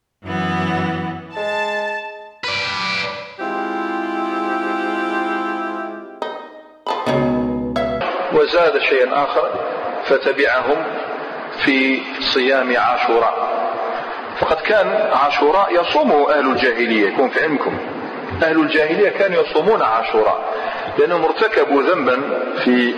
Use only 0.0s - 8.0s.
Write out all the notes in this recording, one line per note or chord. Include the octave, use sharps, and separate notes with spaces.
F#2 E3 B3
G#3 A5
B4 D5
G#3 C4 E4 F4 G4
D#4
F3 A5 B5
C#2 B2 D#3 D#4 C#5
C#5 E5 F5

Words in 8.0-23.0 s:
وزاد شيئا آخر فتبعهم في صيام عاشوراء. فقد كان عاشوراء يصومه أهل الجاهلية يكون في علمكم. أهل الجاهلية كانوا يصومون عاشوراء لأنهم ارتكبوا ذنبا في